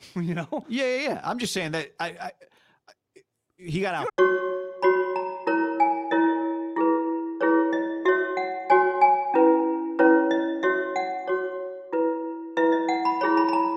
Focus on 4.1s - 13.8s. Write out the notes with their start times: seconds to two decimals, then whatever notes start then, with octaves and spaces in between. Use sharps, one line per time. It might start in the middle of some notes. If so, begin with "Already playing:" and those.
4.18 F#4 C#5 C#6
4.82 F#4 C#5 B5
5.16 A#5
5.47 E4 A#4 C#5 A#5
5.80 G#5
6.11 E4 A#4 C#5 D#5
6.76 E4 G#4 B4
7.41 E4 G#4 B4 C#5
7.73 D#5
8.05 F#4 C#5 E5
8.37 F#5
8.70 F#4 C#5 G#5
9.01 G#5
9.34 C#4 E4 B4
9.99 C#4 E4 B4 C#5
10.31 D#5
10.63 F#4 C#5 E5
10.96 F#5
11.27 F#4 C#5
11.93 E4 B4
12.57 E4 B4 E5
12.72 D#5
12.89 F#5
13.05 B5
13.21 E4 G#4 C#5 B5
13.37 B5
13.48 B5
13.53 A#5